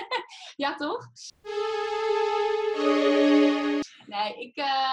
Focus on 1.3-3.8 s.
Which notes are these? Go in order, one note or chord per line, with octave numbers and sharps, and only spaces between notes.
G#4 A4
D4 G#4 C#5 D#5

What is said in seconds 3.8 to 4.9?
Nee, ik,